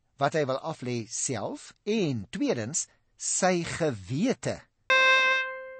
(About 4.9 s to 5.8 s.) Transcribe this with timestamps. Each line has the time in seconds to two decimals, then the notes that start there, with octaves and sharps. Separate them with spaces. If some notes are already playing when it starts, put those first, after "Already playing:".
Already playing: C5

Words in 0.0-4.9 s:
wat hy wil aflê self en tweedens sy gewete